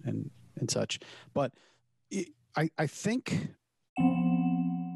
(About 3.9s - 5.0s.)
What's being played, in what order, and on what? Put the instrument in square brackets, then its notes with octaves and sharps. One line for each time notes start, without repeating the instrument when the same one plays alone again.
[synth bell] F3 B3 C4 F#5 E7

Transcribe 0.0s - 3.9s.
and and such. But it, I I think